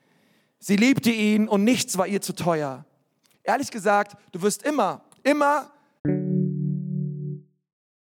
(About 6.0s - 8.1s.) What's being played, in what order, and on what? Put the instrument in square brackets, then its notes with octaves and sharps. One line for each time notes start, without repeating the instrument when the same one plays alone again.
[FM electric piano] D3 F#3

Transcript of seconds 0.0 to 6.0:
Sie liebte ihn und nichts war ihr zu teuer. Ehrlich gesagt, du wirst immer, immer